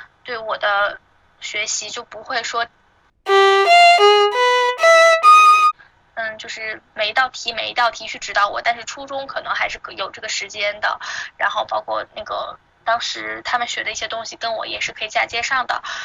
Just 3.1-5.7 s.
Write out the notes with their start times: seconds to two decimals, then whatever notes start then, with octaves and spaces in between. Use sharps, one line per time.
3.29 G4
3.67 F5
4.00 G#4
4.34 B4
4.79 E5
5.24 D#6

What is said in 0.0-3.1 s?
对我的学习就不会说，